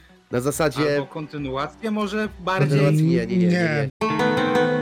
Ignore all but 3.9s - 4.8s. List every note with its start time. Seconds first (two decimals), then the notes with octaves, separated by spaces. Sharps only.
4.01 A3
4.10 D#3
4.19 B3
4.37 D#3 C4
4.55 B3